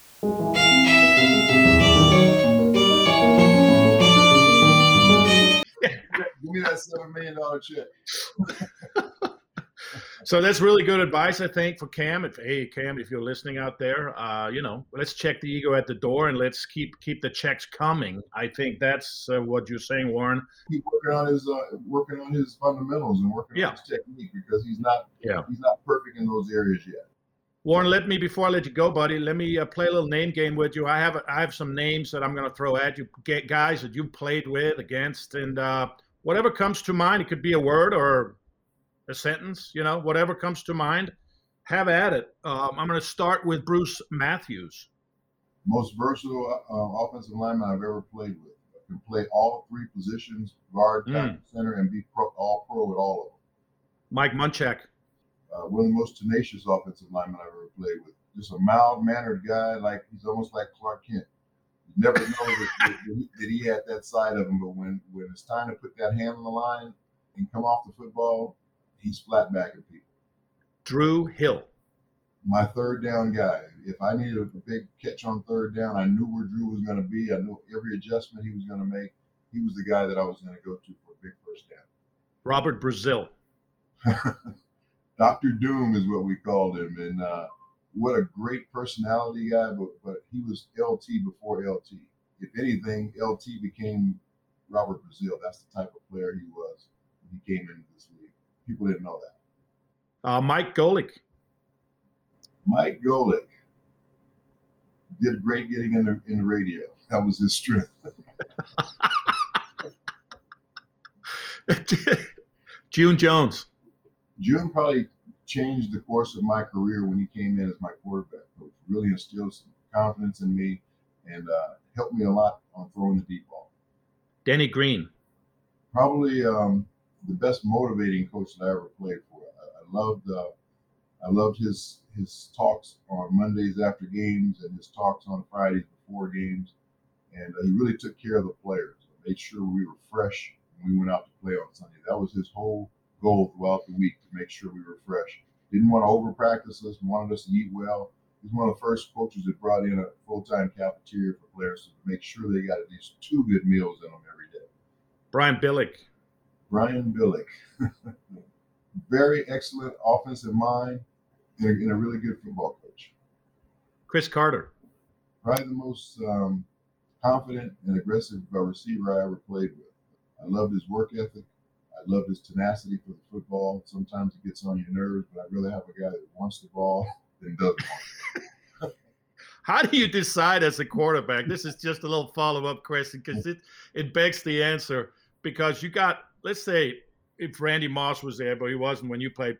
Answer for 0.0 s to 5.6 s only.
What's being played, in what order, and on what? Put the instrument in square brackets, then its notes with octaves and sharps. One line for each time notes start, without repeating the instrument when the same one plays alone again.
[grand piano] G#3
E3
[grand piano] E3 [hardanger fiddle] F5
[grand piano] C4
[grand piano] E3 [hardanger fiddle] E5
[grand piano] B3
[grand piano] C3 [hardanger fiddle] F5
[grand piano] G#3
[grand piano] C3 [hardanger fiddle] E5
[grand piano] E2
[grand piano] E2 [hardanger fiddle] D5
[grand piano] D#3
[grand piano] F#3 [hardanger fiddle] C#5
[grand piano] D#4
A#2
A#3
[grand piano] G3 [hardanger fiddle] D5
[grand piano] D#4
[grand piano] E3 [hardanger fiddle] C#5
[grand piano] A#3
[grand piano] F3 [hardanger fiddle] C#5
[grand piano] C#4
A2
A3
[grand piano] F3 [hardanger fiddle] D5
[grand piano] D4
C#3
A#3
D#3
B3
G2
G#3
[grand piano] F#3 [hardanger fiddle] D#5
[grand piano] D4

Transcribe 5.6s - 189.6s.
Give me that seven million dollar check. so that's really good advice, I think, for Cam. If hey Cam, if you're listening out there, uh, you know, let's check the ego at the door and let's keep keep the checks coming. I think that's uh, what you're saying, Warren. Keep working on his uh, working on his fundamentals and working yeah. on his technique because he's not yeah. he's not perfect in those areas yet. Warren, let me before I let you go, buddy. Let me uh, play a little name game with you. I have I have some names that I'm going to throw at you, get guys that you played with, against, and uh, whatever comes to mind. It could be a word or a sentence. You know, whatever comes to mind. Have at it. Um, I'm going to start with Bruce Matthews. Most versatile uh, offensive lineman I've ever played with. I can play all three positions: guard, mm. center, and be pro, all pro at all of them. Mike Munchak uh, one of the most tenacious offensive linemen I've ever played with. Just a mild mannered guy, like he's almost like Clark Kent. You never know that, that, he, that, he, had that side of him, but when, when it's time to put that hand on the line and come off the football, he's flat backing people. Drew Hill. My third down guy. If I needed a big catch on third down, I knew where Drew was going to be. I knew every adjustment he was going to make. He was the guy that I was going to go to for a big first down. Robert Brazile. Doctor Doom is what we called him, and uh, what a great personality guy. But but he was LT before LT. If anything, LT became Robert Brazile. That's the type of player he was when he came into this league. People didn't know that. Uh, Mike Golic. Mike Golic did great getting in the in the radio. That was his strength. June Jones. June probably changed the course of my career when he came in as my quarterback coach. Really instilled some confidence in me and uh, helped me a lot on throwing the deep ball. Denny Green. Probably um, the best motivating coach that I ever played for. I, I loved uh, I loved his his talks on Mondays after games and his talks on Fridays before games, and uh, he really took care of the players. Made sure we were fresh when we went out to play on Sunday. That was his whole goal throughout the week to make sure we were fresh. Didn't want to over practice us, wanted us to eat well. He's one of the first coaches that brought in a full time cafeteria for players to make sure they got at least two good meals in them every day. Brian Billick. Brian Billick. Very excellent offensive mind and a, and a, really good football coach. Cris Carter. Probably the most um, confident and aggressive uh, receiver I ever played with. I loved his work ethic. I loved his tenacity for the football. Sometimes it gets on your nerves, but I'd rather have a guy that wants the ball than doesn't How do you decide as a quarterback? This is just a little follow up question because it, it begs the answer. Because you got, let's say, if Randy Moss was there, but he wasn't when you played.